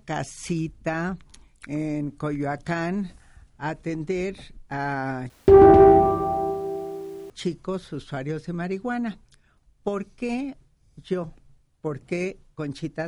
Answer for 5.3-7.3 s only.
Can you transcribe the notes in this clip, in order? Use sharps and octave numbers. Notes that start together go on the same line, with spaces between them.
G4
E4
G4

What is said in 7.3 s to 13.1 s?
chicos usuarios de marihuana. ¿Por qué yo? ¿Por qué Conchita